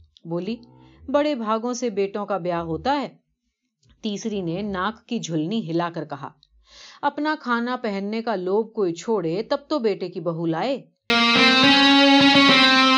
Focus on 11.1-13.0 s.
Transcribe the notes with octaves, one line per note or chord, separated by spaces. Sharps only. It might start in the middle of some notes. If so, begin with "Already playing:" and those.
Already playing: A#3
C4
C#4
C#4
C#4
C4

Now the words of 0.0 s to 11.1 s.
بولی، بڑے بھاگوں سے بیٹوں کا بیاہ ہوتا ہے۔ تیسری نے ناک کی جھلنی ہلا کر کہا اپنا کھانا پہننے کا لوب کوئی چھوڑے، تب تو بیٹے کی بہو لائے۔